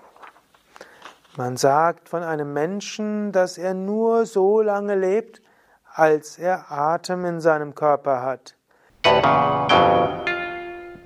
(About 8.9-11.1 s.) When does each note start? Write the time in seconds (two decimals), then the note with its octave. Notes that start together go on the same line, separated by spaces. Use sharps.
9.04 A1 D2 A2 B4 F#5
9.24 E2 A#2 C#3
9.69 G1 F2 B2 F#3 G5
10.27 F4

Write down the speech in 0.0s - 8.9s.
Man sagt von einem Menschen, dass er nur so lange lebt, als er Atem in seinem Körper hat.